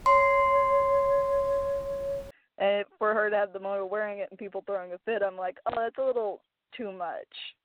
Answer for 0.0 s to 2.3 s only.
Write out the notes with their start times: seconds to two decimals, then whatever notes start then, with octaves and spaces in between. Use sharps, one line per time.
0.06 C#5 C6